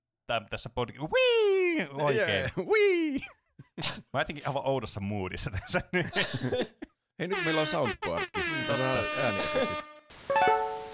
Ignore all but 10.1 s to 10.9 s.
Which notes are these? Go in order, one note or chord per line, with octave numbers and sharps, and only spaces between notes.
C#5
A5
F#5
A4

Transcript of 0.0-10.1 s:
tämä, tässä pod... Wii! Oikein. Yeah. Wii! Mä jotenkin aivan oudossa moodissa tässä nyt. Hei, nyt meillä on soundboard. Tässä on ääniefektit.